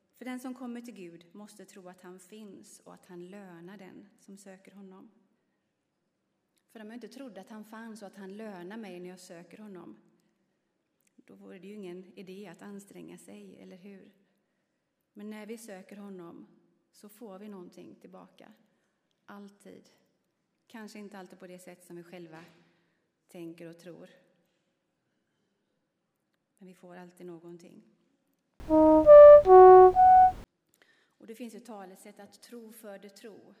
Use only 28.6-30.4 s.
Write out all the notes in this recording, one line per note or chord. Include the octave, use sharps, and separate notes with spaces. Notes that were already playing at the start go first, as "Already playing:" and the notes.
D#4
D5
F#4
F#5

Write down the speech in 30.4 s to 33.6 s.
Och det finns ju talesätt att tro föder tro.